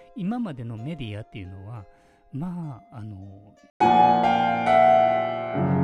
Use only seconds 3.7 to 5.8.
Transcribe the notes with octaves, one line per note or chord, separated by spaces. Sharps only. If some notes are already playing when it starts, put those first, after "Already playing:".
A#2 F3 F#5 G#5
F5 G5
E5 F#5
F#2 C#3 F3